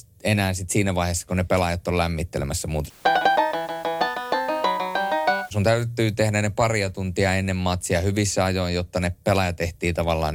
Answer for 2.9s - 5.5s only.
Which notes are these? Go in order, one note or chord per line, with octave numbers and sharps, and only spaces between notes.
E3 G5
F#5
E3 G5
D#4 A5
E3
E3
E3
B3 A5
B3
C4 A5
D#4
F#3 B5
F#3
G3 G5
D#4
G3 F#5